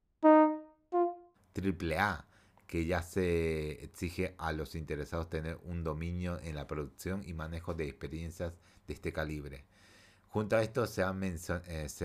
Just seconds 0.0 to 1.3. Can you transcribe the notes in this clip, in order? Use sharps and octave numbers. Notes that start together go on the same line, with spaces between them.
D#4
F4